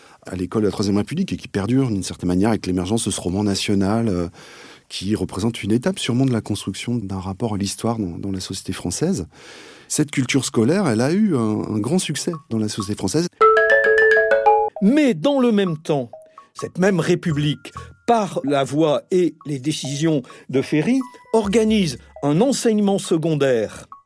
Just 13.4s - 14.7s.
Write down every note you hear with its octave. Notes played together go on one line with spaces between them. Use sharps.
A4 E6
E5 G#6
C#5 A6
A4 G#6
A4 A6
G#6
E5
C#5 F#6
A4 G#5